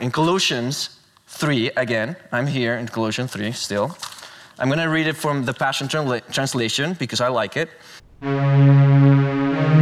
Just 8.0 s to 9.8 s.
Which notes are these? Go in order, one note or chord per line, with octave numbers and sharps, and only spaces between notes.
C#3
C#3
D#3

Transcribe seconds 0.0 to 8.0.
In Colossians 3, again, I'm here in Colossians 3 still. I'm going to read it from the Passion Translation because I like it